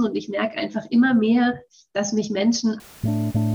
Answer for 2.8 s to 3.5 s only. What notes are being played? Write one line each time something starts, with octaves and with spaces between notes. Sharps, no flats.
A2 A3 D4
A2 A3 D4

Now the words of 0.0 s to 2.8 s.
und ich merke einfach immer mehr, dass mich Menschen